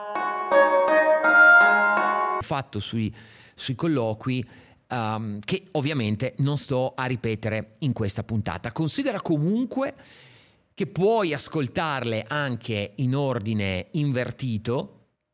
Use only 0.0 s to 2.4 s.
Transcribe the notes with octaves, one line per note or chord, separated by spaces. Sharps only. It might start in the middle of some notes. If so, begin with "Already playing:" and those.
Already playing: G#3
F#4
D#4 C#5
D#4 D#5
D#4 F5
G#3
F#4